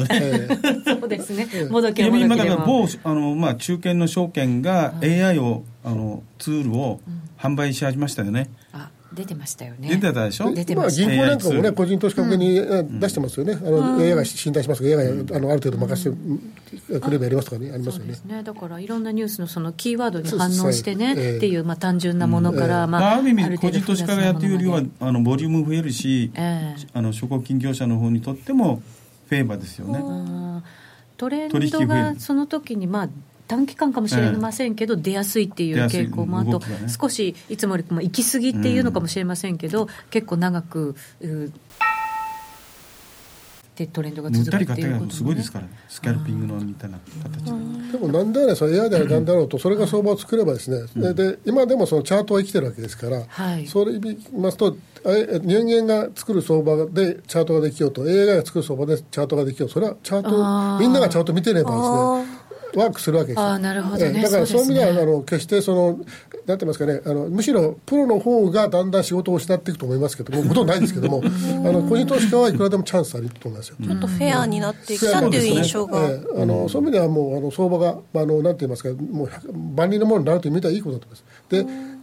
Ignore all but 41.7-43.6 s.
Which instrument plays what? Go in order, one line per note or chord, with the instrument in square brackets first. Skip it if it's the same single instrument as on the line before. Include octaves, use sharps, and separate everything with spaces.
[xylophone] A5 E6 A#6 D7